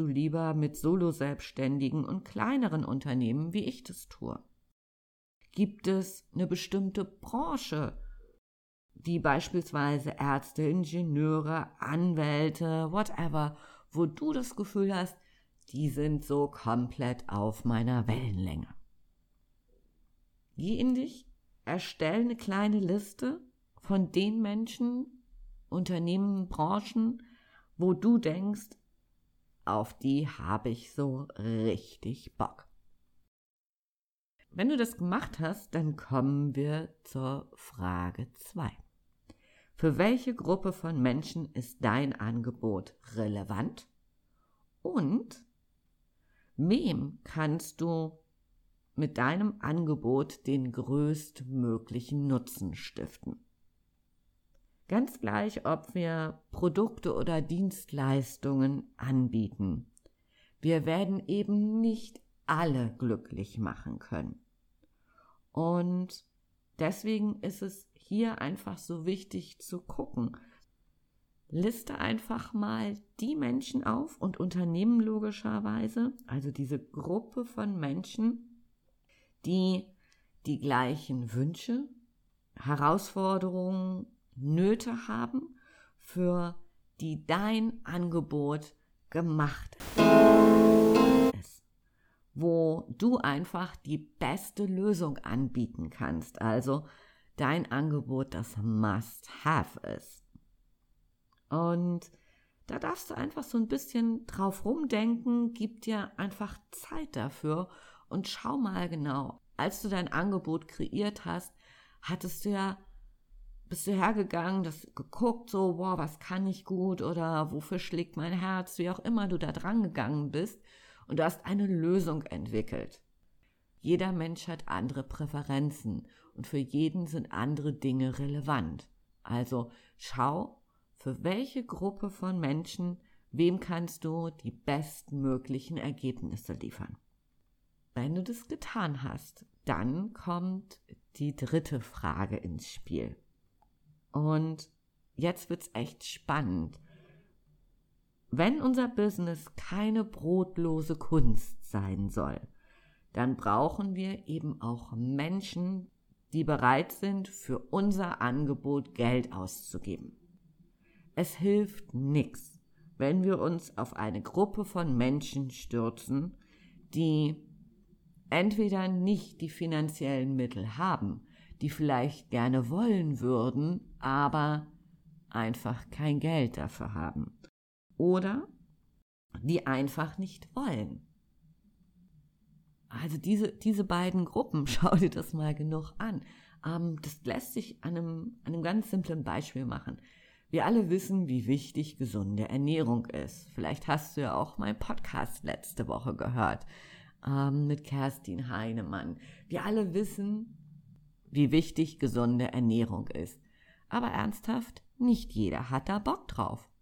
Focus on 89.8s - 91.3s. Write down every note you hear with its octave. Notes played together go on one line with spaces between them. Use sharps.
E3 G#3 A3 C4
A#3 C4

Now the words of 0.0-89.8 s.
du lieber mit Solo-Selbstständigen und kleineren Unternehmen, wie ich das tue? Gibt es eine bestimmte Branche, die beispielsweise Ärzte, Ingenieure, Anwälte, whatever, wo du das Gefühl hast, die sind so komplett auf meiner Wellenlänge. Geh in dich, erstell eine kleine Liste von den Menschen, Unternehmen, Branchen, wo du denkst, auf die habe ich so richtig Bock. Wenn du das gemacht hast, dann kommen wir zur Frage zwei. Für welche Gruppe von Menschen ist dein Angebot relevant? Und wem kannst du mit deinem Angebot den größtmöglichen Nutzen stiften? Ganz gleich, ob wir Produkte oder Dienstleistungen anbieten. Wir werden eben nicht alle glücklich machen können. Und deswegen ist es hier einfach so wichtig zu gucken. Liste einfach mal die Menschen auf und Unternehmen logischerweise, also diese Gruppe von Menschen, die die gleichen Wünsche, Herausforderungen, Nöte haben, für die dein Angebot gemacht